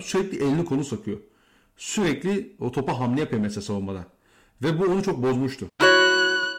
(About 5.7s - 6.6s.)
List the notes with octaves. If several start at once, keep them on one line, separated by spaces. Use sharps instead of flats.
E4 F#4 C#5 F#6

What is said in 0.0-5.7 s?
Sürekli elini konu sokuyor. Sürekli o topa hamle yapıyor mesela savunmada. Ve bu onu çok bozmuştu.